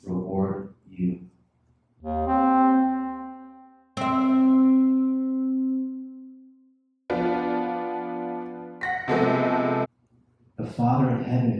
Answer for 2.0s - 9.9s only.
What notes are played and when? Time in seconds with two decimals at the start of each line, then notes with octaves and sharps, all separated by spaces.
2.02 D#2
2.27 C4
3.97 C4 E5
7.10 F3 B3 D4 F4
8.81 F#5 A#6 B6
9.08 C3 F3 G#3 A3 B3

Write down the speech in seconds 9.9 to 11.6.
The Father in heaven